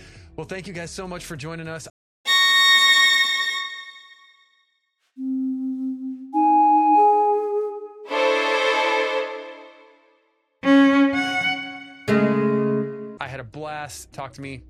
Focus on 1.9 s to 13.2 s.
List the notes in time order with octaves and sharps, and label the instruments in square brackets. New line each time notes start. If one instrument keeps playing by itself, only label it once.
[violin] C#6 A#6
[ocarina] C4
[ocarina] D#4 [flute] G#5
[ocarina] G#4
[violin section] D4 E4 A4 C5 C#5 D#5
[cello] C#4
F#5
[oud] C#3 G#3 A3